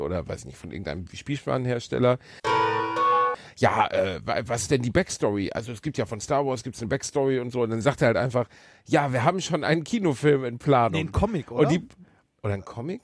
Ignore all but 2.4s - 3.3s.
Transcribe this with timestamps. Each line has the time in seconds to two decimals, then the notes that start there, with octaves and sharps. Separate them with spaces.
2.44 A2 A#4 B4
2.96 B3 C#6
3.12 G#5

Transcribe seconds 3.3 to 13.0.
ja, äh, wa- was ist denn die Backstory? Also es gibt ja von Star Wars gibt's eine Backstory und so und dann sagt er halt einfach, ja, wir haben schon einen Kinofilm in Planung. Nee, ein Comic, oder? Und die, oder ein Comic?